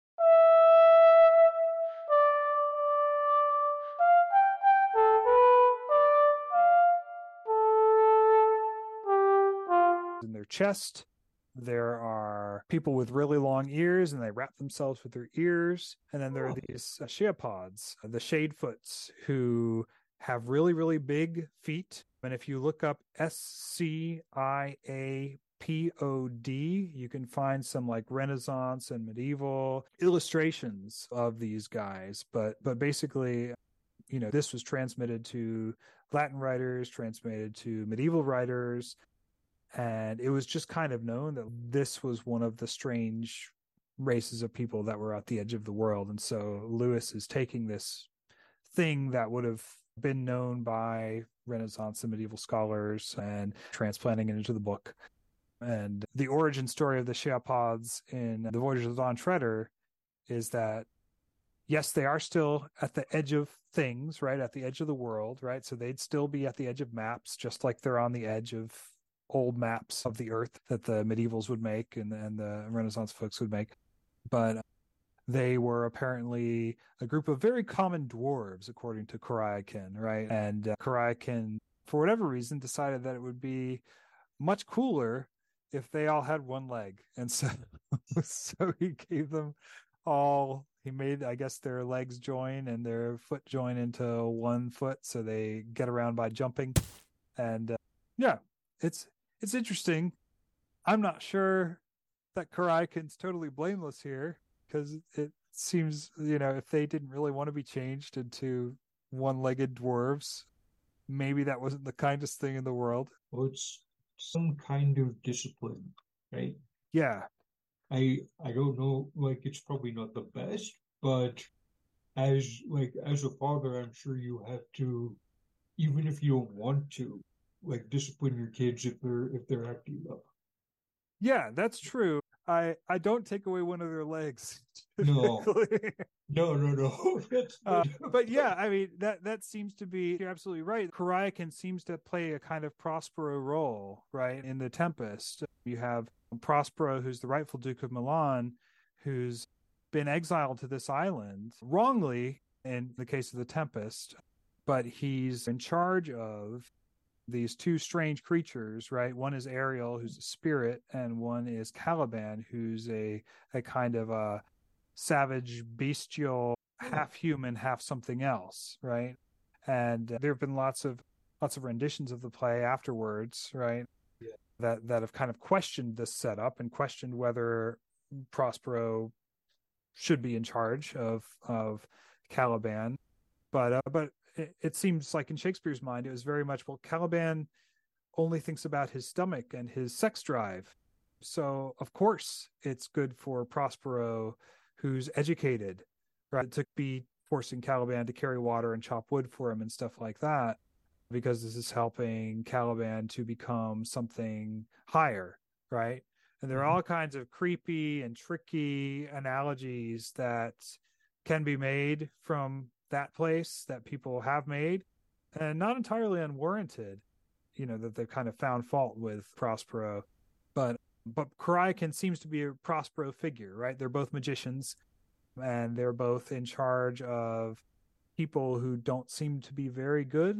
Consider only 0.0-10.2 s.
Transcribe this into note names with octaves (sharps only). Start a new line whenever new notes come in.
E5
D5
D5
F5
G5
G5
A4
B4
D5
F5
A4
G4
F4